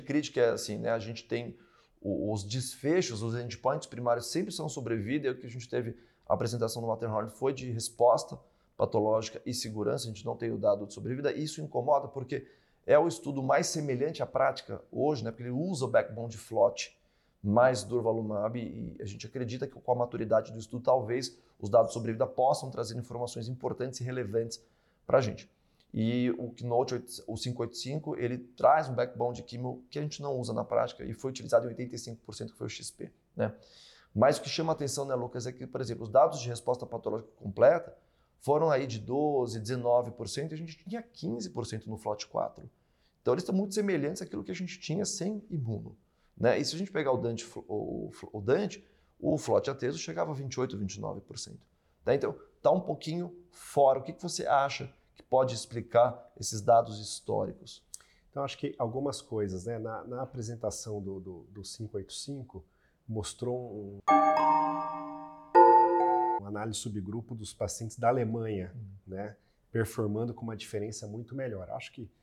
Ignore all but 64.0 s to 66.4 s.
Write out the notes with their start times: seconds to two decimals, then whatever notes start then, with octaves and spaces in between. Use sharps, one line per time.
64.08 C#4 D4 D#5 G5 D6
64.37 A#5 C6
65.55 F4 A#4 C5 A5
66.00 F#5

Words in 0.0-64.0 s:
crítica é assim, né? A gente tem os desfechos, os endpoints primários sempre são sobrevida, e o que a gente teve a apresentação do Matterhorn foi de resposta patológica e segurança, a gente não tem o dado de sobrevida, isso incomoda porque é o estudo mais semelhante à prática hoje, né? Porque ele usa o backbone de FLOT mais durvalumab e a gente acredita que com a maturidade do estudo, talvez os dados sobre vida possam trazer informações importantes e relevantes para a gente. E o Keynote, o 585, ele traz um backbone de químio que a gente não usa na prática e foi utilizado em 85%, que foi o XP. Né? Mas o que chama atenção, né, Lucas, é que, por exemplo, os dados de resposta patológica completa foram aí de 12%, 19%, e a gente tinha 15% no FLOT 4. Então eles estão muito semelhantes àquilo que a gente tinha sem imuno. Né? E se a gente pegar o Dante, o, o Dante, o flote ateso chegava a 28, 29%. Tá? Então, está um pouquinho fora. O que, que você acha que pode explicar esses dados históricos? Então, acho que algumas coisas. Né? Na, na apresentação do, do, do 585, mostrou